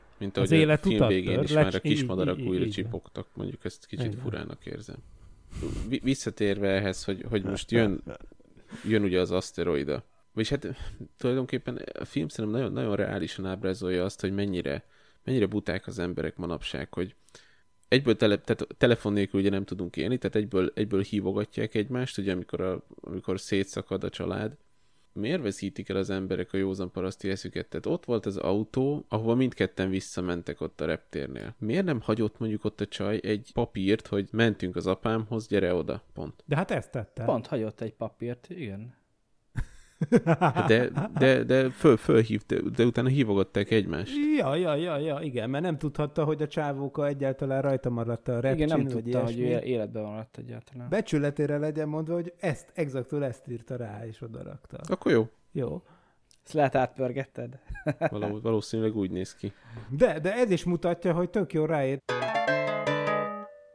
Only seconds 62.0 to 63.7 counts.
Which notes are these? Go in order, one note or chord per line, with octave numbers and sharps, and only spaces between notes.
B2 G#4 B4
E5 G#5
A3
D5 F5
D3 C5 E5
G#3
D3 B4 D5
G#3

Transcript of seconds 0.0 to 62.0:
Mint ahogy Az a élet film utat végén tör, is már a lecs- kismadarak így- így- újra így csipogtak. Mondjuk ezt kicsit Igen. furának érzem. Vi- Visszatérve ehhez, hogy, hogy most jön, jön ugye az aszteroida. Vagyis hát tulajdonképpen a film szerintem nagyon, nagyon reálisan ábrázolja azt, hogy mennyire, mennyire buták az emberek manapság, hogy egyből tele, tehát telefon nélkül ugye nem tudunk élni, tehát egyből, egyből hívogatják egymást, ugye amikor, a, amikor szétszakad a család. Miért veszítik el az emberek a józan paraszti eszüket? Tehát ott volt az autó, ahova mindketten visszamentek ott a reptérnél. Miért nem hagyott mondjuk ott a csaj egy papírt, hogy mentünk az apámhoz, gyere oda, pont. De hát ezt tette. Pont hagyott egy papírt, igen. Hát De, de, de föl, fölhívt, de utána hívogatták egymást. Ja, ja, ja, ja, igen, mert nem tudhatta, hogy a csávóka egyáltalán rajta maradt a repcsin, igen, nem tudta, hogy ilyesmi. ő életben van ott egyáltalán. Becsületére legyen mondva, hogy ezt, exaktul ezt írta rá, és odarakta. Akkor jó. Jó. Ezt lehet átpörgetted? Való, valószínűleg úgy néz ki. De, de ez is mutatja, hogy tök jó ráért.